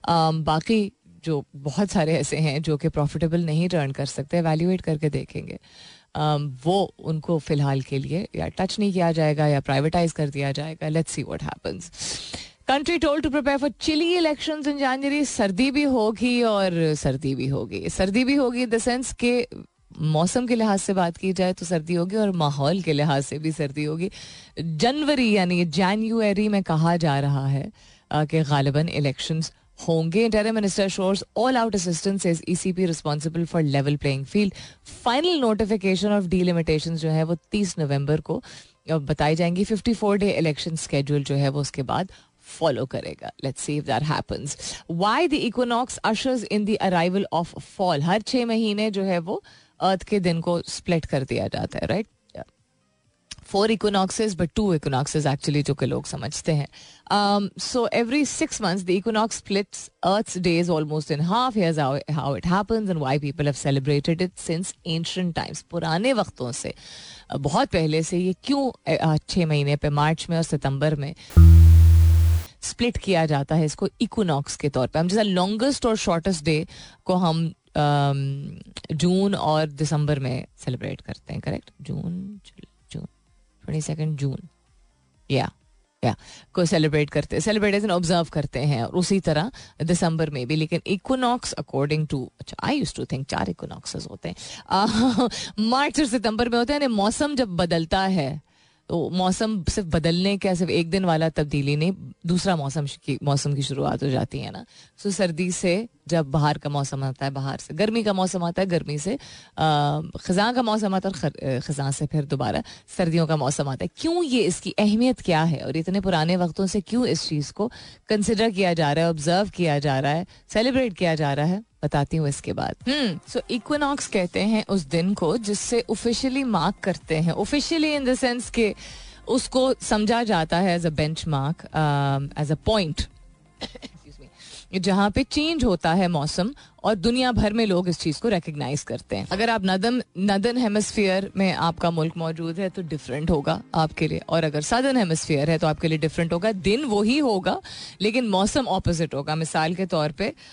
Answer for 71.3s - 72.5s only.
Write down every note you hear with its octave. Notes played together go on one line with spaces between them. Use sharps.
E2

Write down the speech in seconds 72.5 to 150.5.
स्प्लिट किया जाता है इसको इकोनॉक्स के तौर पर हम जैसा लॉन्गेस्ट और शॉर्टेस्ट डे को हम जून और दिसंबर में सेलिब्रेट करते हैं correct June June twenty second June या या को सेलिब्रेट करते सेलिब्रेट ऑब्ज़र्व करते हैं और उसी तरह दिसंबर में भी, लेकिन इकोनॉक्स अकॉर्डिंग टू अच्छा आई यूज़ टू थिंक चार इकोनॉक्सेस होते हैं। मार्च और सितंबर में होते हैं मौसम जब बदलता है तो मौसम सिर्फ़ बदलने का, सिर्फ़ एक दिन वाला तब्दीली नहीं, दूसरा मौसम की मौसम की शुरुआत हो जाती है ना। सो सर्दी से जब बाहर का मौसम आता है, बाहर से, गर्मी का मौसम आता है, गर्मी से ख़ज़ा का मौसम आता है और ख़ज़ा से फिर दोबारा सर्दियों का मौसम आता है। क्यों ये इसकी अहमियत क्या है और इतने पुराने वक्तों से क्यों इस चीज़ को कंसिडर किया जा रहा है ऑब्ज़र्व किया जा रहा है सेलिब्रेट किया जा रहा है? बताती हूँ इसके बाद। सो hmm, इक्विनॉक्स कहते हैं उस दिन को जिससे ऑफिशियली मार्क करते हैं। ऑफिशियली इन द सेंस के उसको समझा जाता है as a benchmark as a point जहाँ पे चेंज होता है मौसम और दुनिया भर में लोग इस चीज़ को रिकग्नाइज करते हैं। अगर आप नदम नदन हेमस्फीयर में आपका मुल्क मौजूद है तो डिफरेंट होगा आपके लिए। और अगर सदर्न हेमस्फीयर है तो आपके लिए डिफरेंट होगा। दिन वही होगा, लेकिन मौसम ऑपोजिट होगा। मिसाल के तौर पर